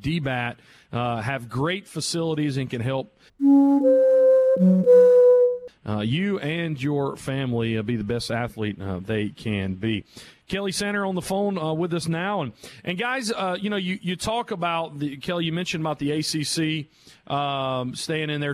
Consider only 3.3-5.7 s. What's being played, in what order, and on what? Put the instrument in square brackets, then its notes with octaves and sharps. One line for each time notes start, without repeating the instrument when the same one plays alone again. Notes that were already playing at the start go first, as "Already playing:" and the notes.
[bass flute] C#4
C5
F#3
B4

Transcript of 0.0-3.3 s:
DBAT uh, have great facilities and can help